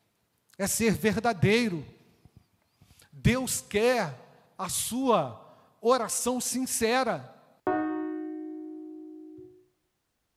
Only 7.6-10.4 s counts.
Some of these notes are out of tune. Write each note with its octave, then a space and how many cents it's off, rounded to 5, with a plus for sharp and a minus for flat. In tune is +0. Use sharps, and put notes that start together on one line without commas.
D#4 +0 F#4 -15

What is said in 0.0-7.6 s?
é ser verdadeiro. Deus quer a sua oração sincera.